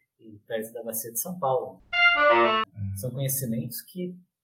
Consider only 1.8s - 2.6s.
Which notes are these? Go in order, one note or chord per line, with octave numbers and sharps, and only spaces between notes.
F5
D4
A#2
A3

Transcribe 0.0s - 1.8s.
e, perto da bacia de São Paulo.